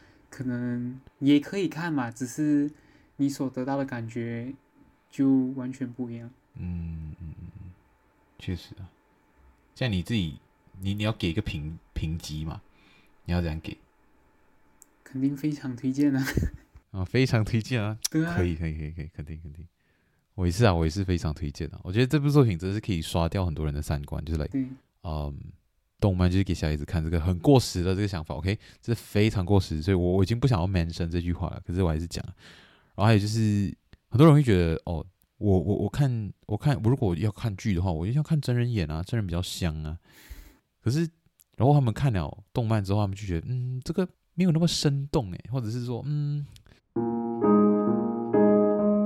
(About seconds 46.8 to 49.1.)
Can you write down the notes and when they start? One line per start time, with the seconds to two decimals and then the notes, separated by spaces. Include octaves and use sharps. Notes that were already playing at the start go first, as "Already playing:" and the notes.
46.96 A#2
47.41 G#3 D#4 G#4
47.87 A#2
48.33 G#3 D#4 G#4
48.79 G#3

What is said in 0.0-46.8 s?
可能也可以看嘛，只是你所得到的感觉。就完全不一样。嗯嗯嗯，确实啊。像你自己，你你要给一个评评级嘛？你要怎样给？肯定非常推荐啊！啊，非常推荐啊！对啊，可以可以可以可以，肯定肯定。我也是啊，我也是非常推荐的。我觉得这部作品真的是可以刷掉很多人的三观，就是来、like，嗯，动漫就是给小孩子看，这个很过时的这个想法，OK，这是非常过时，所以我我已经不想要 mention 这句话了。可是我还是讲。然后还有就是。很多人会觉得哦，我我我看我看我如果要看剧的话，我就要看真人演啊，真人比较香啊。可是，然后他们看了动漫之后，他们就觉得嗯，这个没有那么生动诶，或者是说嗯，